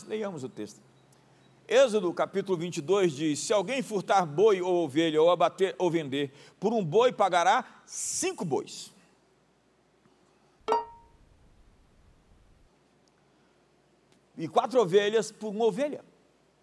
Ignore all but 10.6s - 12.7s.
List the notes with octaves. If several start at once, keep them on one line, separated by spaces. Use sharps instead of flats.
A4 A#5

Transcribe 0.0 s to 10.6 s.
Leiamos o texto. Êxodo capítulo 22 diz: Se alguém furtar boi ou ovelha, ou abater ou vender, por um boi pagará cinco bois.